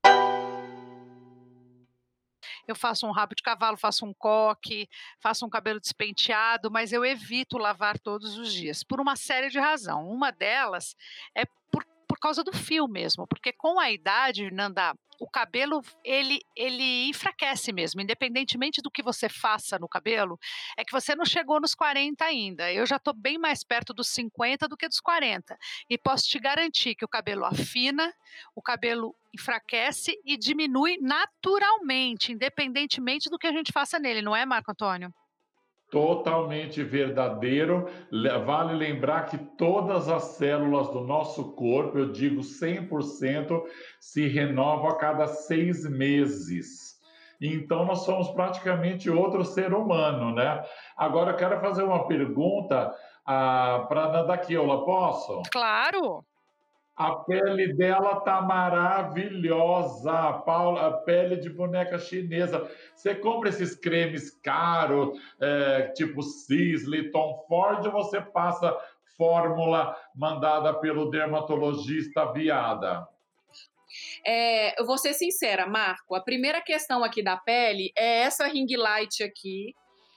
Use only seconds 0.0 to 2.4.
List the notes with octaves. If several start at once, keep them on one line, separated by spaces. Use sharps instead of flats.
B2 G4 G5 B5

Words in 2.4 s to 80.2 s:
eu faço um rabo de cavalo, faço um coque, faço um cabelo despenteado, mas eu evito lavar todos os dias, por uma série de razões. Uma delas é por causa do fio mesmo, porque com a idade, Nanda, o cabelo ele, ele enfraquece mesmo, independentemente do que você faça no cabelo, é que você não chegou nos 40 ainda. Eu já estou bem mais perto dos 50 do que dos 40. E posso te garantir que o cabelo afina, o cabelo enfraquece e diminui naturalmente, independentemente do que a gente faça nele, não é, Marco Antônio? Totalmente verdadeiro. Vale lembrar que todas as células do nosso corpo, eu digo 100%, se renovam a cada seis meses. Então, nós somos praticamente outro ser humano, né? Agora, eu quero fazer uma pergunta ah, para a Nanda Kiola, posso? Claro! A pele dela tá maravilhosa, Paula, a pele de boneca chinesa. Você compra esses cremes caros, é, tipo Sisley, Tom Ford, ou você passa fórmula mandada pelo dermatologista viada? É, eu vou ser sincera, Marco. A primeira questão aqui da pele é essa ring light aqui,